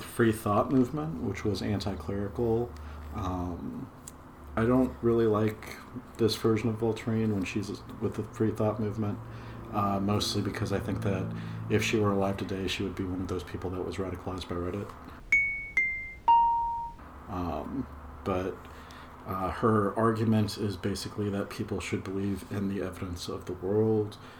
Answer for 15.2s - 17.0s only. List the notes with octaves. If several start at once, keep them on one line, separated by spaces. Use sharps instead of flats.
C#7
C7
A#5